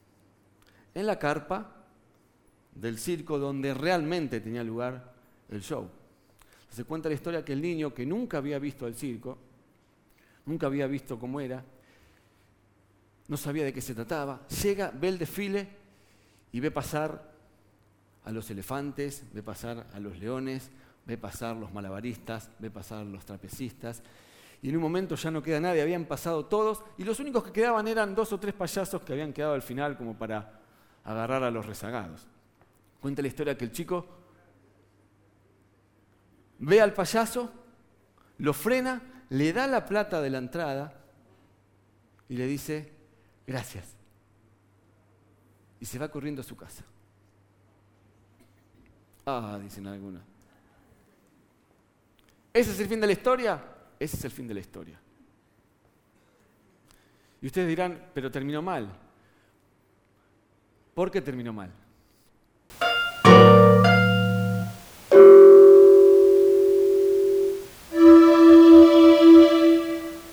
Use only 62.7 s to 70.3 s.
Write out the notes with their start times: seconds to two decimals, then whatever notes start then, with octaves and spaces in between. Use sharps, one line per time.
62.81 F5
63.25 A2 F#3 A#4 B4 D5 D6
63.84 F5
65.12 F4 G4 C#5
67.89 E4 D5 E5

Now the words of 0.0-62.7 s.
En la carpa del circo donde realmente tenía lugar el show. Se cuenta la historia que el niño que nunca había visto el circo, nunca había visto cómo era, no sabía de qué se trataba, llega, ve el desfile y ve pasar a los elefantes, ve pasar a los leones, ve pasar los malabaristas, ve pasar los trapecistas, y en un momento ya no queda nadie, habían pasado todos, y los únicos que quedaban eran dos o tres payasos que habían quedado al final como para agarrar a los rezagados. Cuenta la historia que el chico ve al payaso, lo frena, le da la plata de la entrada y le dice, gracias. Y se va corriendo a su casa. Ah, dicen algunos. ¿Ese es el fin de la historia? Ese es el fin de la historia. Y ustedes dirán, pero terminó mal. ¿Por qué terminó mal?